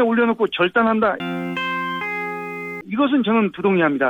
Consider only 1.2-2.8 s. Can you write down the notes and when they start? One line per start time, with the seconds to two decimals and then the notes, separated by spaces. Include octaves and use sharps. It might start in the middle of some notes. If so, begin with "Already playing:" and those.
Already playing: F3 C4 F5
1.57 C5
2.01 G#4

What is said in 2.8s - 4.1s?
이것은 저는 부동의합니다.